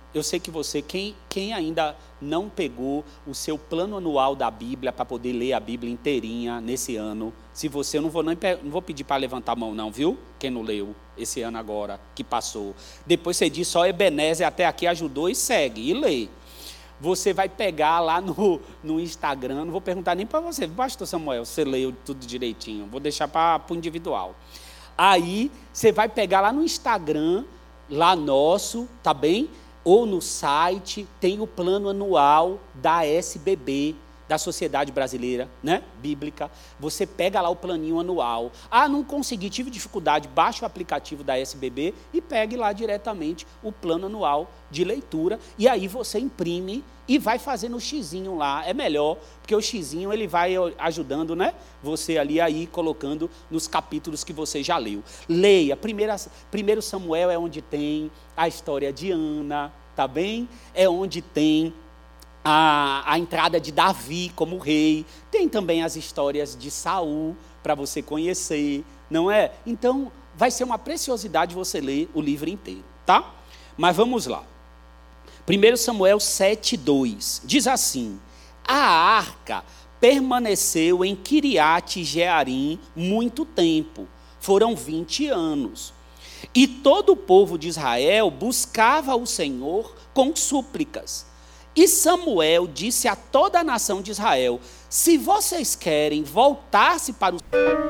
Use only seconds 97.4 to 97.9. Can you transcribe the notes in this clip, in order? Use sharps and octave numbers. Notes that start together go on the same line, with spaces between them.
D4 B4
D#4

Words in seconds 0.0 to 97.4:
Eu sei que você, quem, quem ainda não pegou o seu plano anual da Bíblia para poder ler a Bíblia inteirinha nesse ano, se você, eu não vou, nem, não vou pedir para levantar a mão, não, viu? Quem não leu esse ano agora, que passou. Depois você diz só Ebenezer até aqui ajudou e segue, e lê. Você vai pegar lá no, no Instagram, não vou perguntar nem para você, pastor Samuel, você leu tudo direitinho, vou deixar para o individual. Aí você vai pegar lá no Instagram, lá nosso, tá bem? Ou no site, tem o plano anual da SBB, da Sociedade Brasileira, né, bíblica. Você pega lá o planinho anual. Ah, não consegui, tive dificuldade, baixa o aplicativo da SBB e pegue lá diretamente o plano anual de leitura e aí você imprime e vai fazendo o xizinho lá. É melhor, porque o xizinho ele vai ajudando, né? Você ali aí colocando nos capítulos que você já leu. Leia. Primeira, primeiro Samuel é onde tem a história de Ana, tá bem? É onde tem a, a entrada de Davi como rei, tem também as histórias de Saul para você conhecer, não é? Então, vai ser uma preciosidade você ler o livro inteiro, tá? Mas vamos lá. 1 Samuel 7:2 diz assim: A arca permaneceu em Kiriat Jearim muito tempo, foram 20 anos. E todo o povo de Israel buscava o Senhor com súplicas. E Samuel disse a toda a nação de Israel: Se vocês querem voltar-se para o